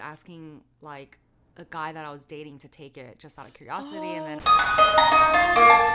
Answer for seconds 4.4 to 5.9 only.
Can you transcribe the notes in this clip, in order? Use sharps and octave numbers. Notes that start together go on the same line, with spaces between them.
D#6
F#6
D#5
A#5
D#4
F4
A#3
A5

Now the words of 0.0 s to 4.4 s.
asking like a guy that I was dating to take it just out of curiosity, and then